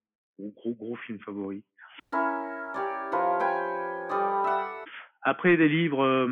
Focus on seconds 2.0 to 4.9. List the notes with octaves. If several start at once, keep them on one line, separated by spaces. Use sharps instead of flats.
C#4 E4 A#4
G4 C#5 D5
F3 A#4 B4 C#6
B4 C#5 G5 G#5
G3 A4 D5 D#5
E5 F#5